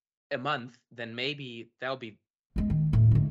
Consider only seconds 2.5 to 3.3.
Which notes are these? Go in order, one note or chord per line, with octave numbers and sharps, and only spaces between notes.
E2 G#3
D#3
D#2 A2
D2 G#2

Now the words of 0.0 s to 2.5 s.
a month, then maybe that would be